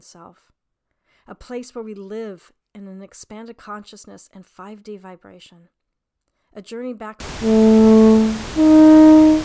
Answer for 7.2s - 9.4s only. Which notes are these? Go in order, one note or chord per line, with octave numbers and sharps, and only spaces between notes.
A3
D#4